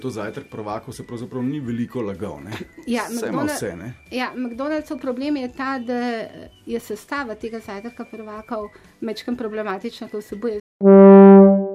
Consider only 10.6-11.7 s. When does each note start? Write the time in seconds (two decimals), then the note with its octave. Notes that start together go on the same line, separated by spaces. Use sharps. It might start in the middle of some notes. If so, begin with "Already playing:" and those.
10.84 G3